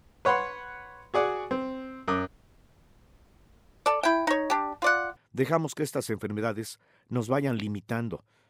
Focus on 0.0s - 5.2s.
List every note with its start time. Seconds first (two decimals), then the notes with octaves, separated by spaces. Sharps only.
0.25 B4 C#5 F#5 B5 C6
1.14 F#4 G#4 D5 F#5
1.51 C4
2.08 F#2 D6 D#6
3.86 A4 D5
4.03 E4 G5
4.27 D#4 C#5
4.50 D4 G4
4.82 F4 D5 F#5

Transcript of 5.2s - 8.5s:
dejamos que estas enfermedades nos vayan limitando.